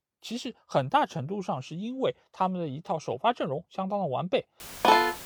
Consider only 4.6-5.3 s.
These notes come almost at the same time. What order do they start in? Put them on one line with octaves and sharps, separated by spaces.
B3 A4 F4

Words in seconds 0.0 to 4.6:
其实很大程度上是因为他们的一套首发阵容相当的完备。